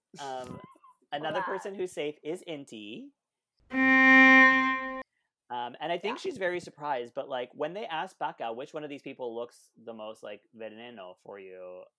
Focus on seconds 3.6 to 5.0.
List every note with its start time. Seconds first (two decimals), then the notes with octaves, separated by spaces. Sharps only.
3.74 C4